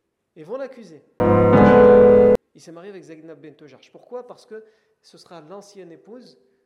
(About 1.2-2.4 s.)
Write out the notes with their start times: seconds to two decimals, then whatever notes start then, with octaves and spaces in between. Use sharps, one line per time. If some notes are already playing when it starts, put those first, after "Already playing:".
Already playing: G#2 F3 B3
1.53 D3 G#3 B3